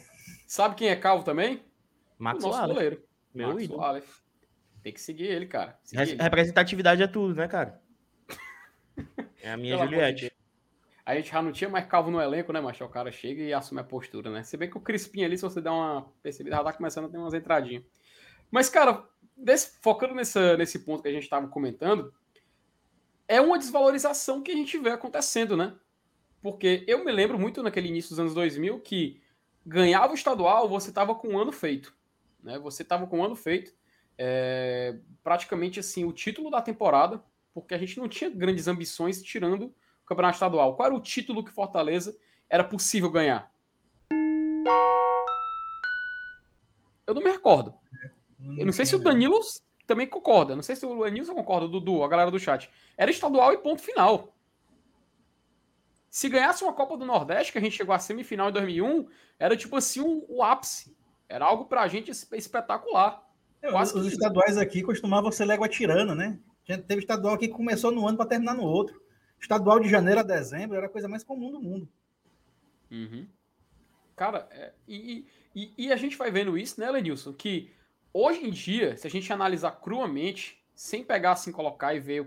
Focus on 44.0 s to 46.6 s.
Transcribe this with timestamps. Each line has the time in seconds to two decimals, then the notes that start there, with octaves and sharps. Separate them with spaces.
44.11 D#4
44.66 B4 F#5 A#5 C#6
45.27 E6
45.84 F#6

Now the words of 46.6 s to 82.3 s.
Eu não me recordo. Eu não sei se o Danilo também concorda. Não sei se o Enilson concorda, o Dudu, a galera do chat. Era estadual e ponto final. Se ganhasse uma Copa do Nordeste, que a gente chegou à semifinal em 2001, era tipo assim um, o ápice. Era algo pra gente espetacular. É, os, os estaduais aqui costumavam ser légua tirana, né? Teve estadual que começou no ano para terminar no outro. Estadual de janeiro a dezembro era a coisa mais comum do mundo. Uhum. Cara, é, e, e, e, a gente vai vendo isso, né, Lenilson? Que hoje em dia, se a gente analisar cruamente, sem pegar assim, colocar e ver o